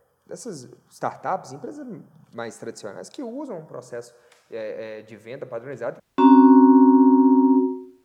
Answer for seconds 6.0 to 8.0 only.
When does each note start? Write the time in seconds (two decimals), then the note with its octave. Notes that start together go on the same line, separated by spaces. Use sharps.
6.18 C4 C#4 F#4 A#5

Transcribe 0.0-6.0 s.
dessas startups, empresas mais tradicionais que usam um processo é, é de venda padronizado